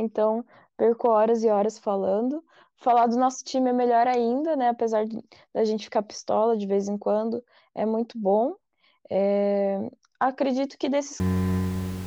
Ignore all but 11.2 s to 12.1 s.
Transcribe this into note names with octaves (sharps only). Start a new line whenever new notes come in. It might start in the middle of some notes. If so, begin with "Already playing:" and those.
Already playing: F#2